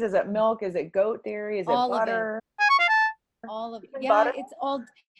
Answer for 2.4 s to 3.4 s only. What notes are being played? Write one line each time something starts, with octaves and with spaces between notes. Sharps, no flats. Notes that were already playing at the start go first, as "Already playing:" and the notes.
G#5
C#6
F5
A5